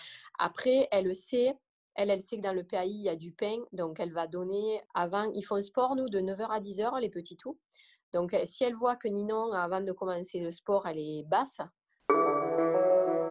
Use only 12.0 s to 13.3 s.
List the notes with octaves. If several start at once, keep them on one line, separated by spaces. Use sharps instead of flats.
E3 G#4
D3
E3
E3
F#3
F#3
E3